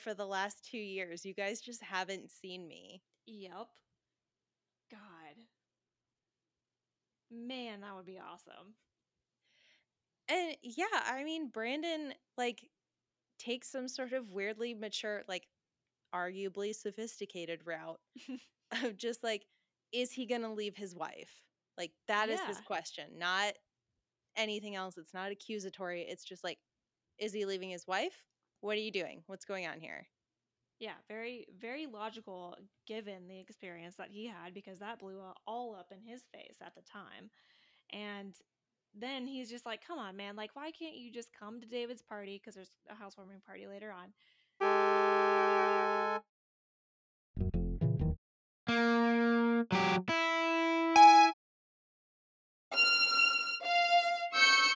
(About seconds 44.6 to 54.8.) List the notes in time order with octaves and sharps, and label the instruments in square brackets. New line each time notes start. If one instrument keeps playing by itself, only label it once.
[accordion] G#3 A4 G#5 [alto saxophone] G4
[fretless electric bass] D#1 F#2
F1 F2
A#2 C#3 E3
D1 D#2 D#3 E3
[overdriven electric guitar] A#3
F#3 G4
E4
[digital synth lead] G#5
[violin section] F6
F5
C#6 E6 G6 C#7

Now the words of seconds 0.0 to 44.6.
for the last two years. You guys just haven't seen me. Yep. God. Man, that would be awesome. And yeah, I mean, Brandon like takes some sort of weirdly mature, like arguably sophisticated route of just like, is he gonna leave his wife? Like, that is his question, not anything else. It's not accusatory. It's just like, is he leaving his wife? What are you doing? What's going on here? Yeah, very, very logical given the experience that he had because that blew all up in his face at the time. And then he's just like, come on, man. Like, why can't you just come to David's party? Because there's a housewarming party later on.